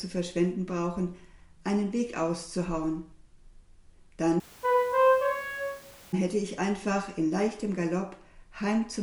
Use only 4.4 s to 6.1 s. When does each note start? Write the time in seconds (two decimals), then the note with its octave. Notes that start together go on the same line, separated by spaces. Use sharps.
4.64 B4
4.93 C5
5.21 C#5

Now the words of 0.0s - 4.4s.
zu verschwenden brauchen, einen Weg auszuhauen. Dann